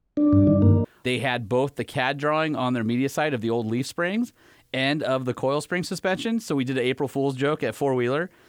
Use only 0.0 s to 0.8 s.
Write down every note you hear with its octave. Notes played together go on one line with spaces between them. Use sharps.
D4
G2
D#3
A#3